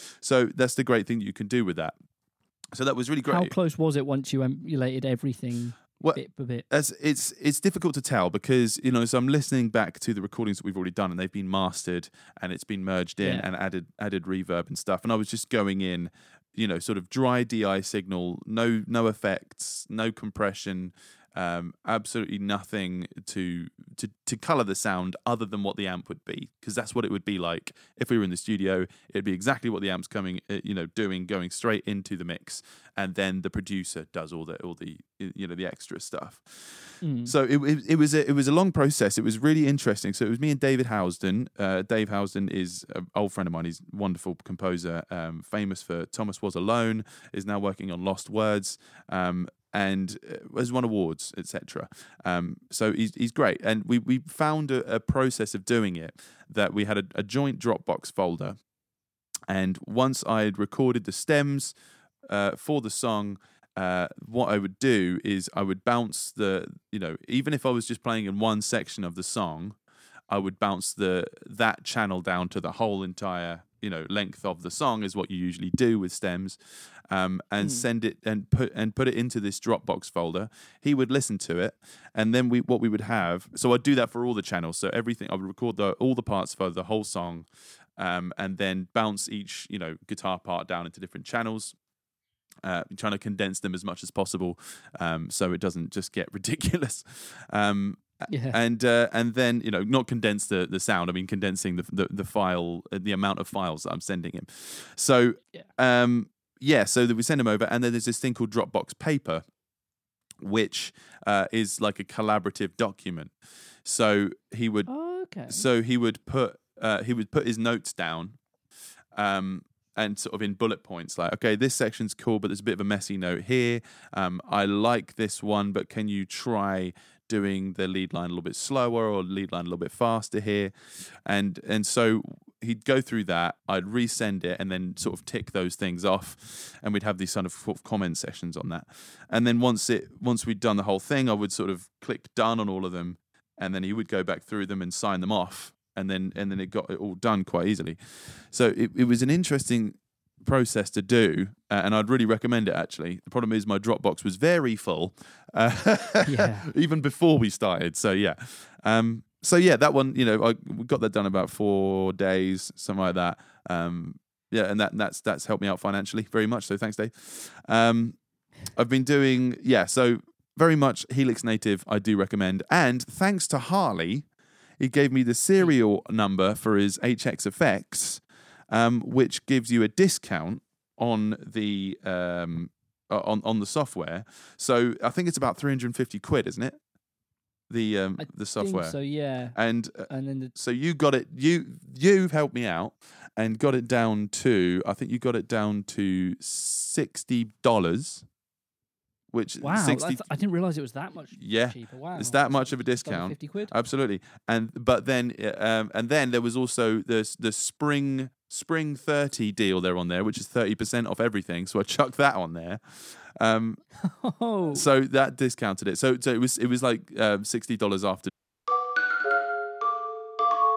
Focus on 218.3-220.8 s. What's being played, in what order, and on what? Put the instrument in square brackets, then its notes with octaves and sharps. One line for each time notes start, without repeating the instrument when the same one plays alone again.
[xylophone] B4 F#5 D6
F#6
F6
G#4 C#5 F5 F#6
F6
A4 F5 D6
A4 F5 D6
C#6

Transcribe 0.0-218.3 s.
So that's the great thing that you can do with that. So that was really great. How close was it once you emulated everything Well, bit by bit? as it's it's difficult to tell because you know so I'm listening back to the recordings that we've already done and they've been mastered and it's been merged in Yeah. and added added reverb and stuff and I was just going in you know sort of dry DI signal no no effects no compression um, absolutely nothing to to to color the sound other than what the amp would be because that's what it would be like if we were in the studio it'd be exactly what the amp's coming uh, you know doing going straight into the mix and then the producer does all the all the you know the extra stuff Mm. so it, it, it was a, it was a long process. It was really interesting. So it was me and David Housden. Uh, Dave Housden is an old friend of mine. He's a wonderful composer, um, famous for Thomas Was Alone. Is now working on Lost Words. Um, and uh, has won awards, etc. Um, so he's he's great, and we we found a, a process of doing it that we had a, a joint Dropbox folder, and once I had recorded the stems uh, for the song, uh, what I would do is I would bounce the, you know, even if I was just playing in one section of the song, I would bounce the that channel down to the whole entire, you know, length of the song is what you usually do with stems, um, and send it and put and put it into this Dropbox folder. He would listen to it, and then we what we would have. So I'd do that for all the channels. So everything I would record the all the parts for the whole song, um, and then bounce each you know guitar part down into different channels uh, trying to condense them as much as possible um, so it doesn't just get ridiculous. Um, Yeah. and uh, and then you know not condense the the sound. I mean condensing the the, the file, uh, the amount of files that I'm sending him. So Yeah. um, yeah, so that we send him over, and then there's this thing called Dropbox Paper, which uh, is like a collaborative document. So he would Oh, okay. so he would put uh, he would put his notes down, um, and sort of in bullet points, like, okay, this section's cool, but there's a bit of a messy note here. Um, I like this one, but can you try doing the lead line a little bit slower or lead line a little bit faster here? And and so he'd go through that. I'd resend it and then sort of tick those things off, and we'd have these sort of comment sessions on that. And then once it once we'd done the whole thing, I would sort of click done on all of them, and then he would go back through them and sign them off and then and then it got it all done quite easily so it, it was an interesting process to do, uh, and I'd really recommend it. Actually, the problem is my Dropbox was very full, uh, Yeah. even before we started. So yeah, um, so yeah, that one, you know, I we got that done about four days, something like that. Um, yeah, and that that's that's helped me out financially very much. So thanks, Dave. Um, I've been doing yeah, so very much Helix Native. I do recommend, and thanks to Harley, he gave me the serial number for his HX effects, um, which gives you a discount on the um, on on the software. So I think it's about three hundred and fifty quid, isn't it? The um, I the software. So yeah. And uh, And then the, so you got it. You you've helped me out and got it down to. I think you got it down to sixty dollars, which wow, 60, I didn't realize it was that much Yeah, cheaper. Wow, it's that much of a discount. Fifty quid. Absolutely. And but then uh, um, and then there was also the the spring spring 30 deal there on there which is 30% off everything so I chucked that on there um, Oh, so that discounted it so so it was it was like um, $60 after